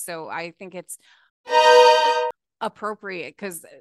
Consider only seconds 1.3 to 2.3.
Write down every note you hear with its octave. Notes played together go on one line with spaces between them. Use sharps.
B4 D#5 A#5 G6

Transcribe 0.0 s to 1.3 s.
So i think it's